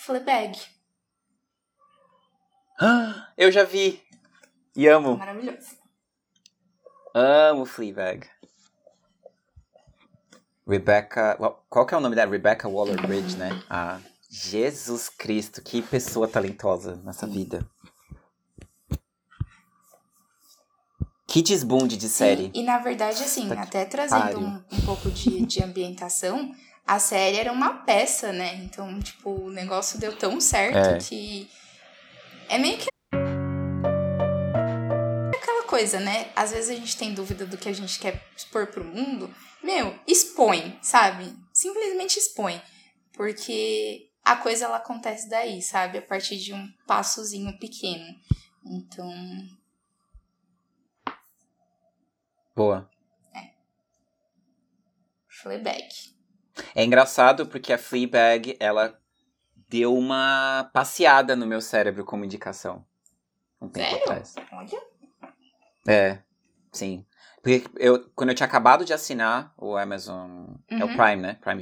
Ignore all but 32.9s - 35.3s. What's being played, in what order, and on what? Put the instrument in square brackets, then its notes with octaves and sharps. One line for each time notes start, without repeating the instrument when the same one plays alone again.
[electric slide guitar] F#2 C#3 F#3 C#4 [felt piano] C#5
[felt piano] D5
D5
[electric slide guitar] A#2 A#3 E4 A#4 [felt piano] E5
[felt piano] D5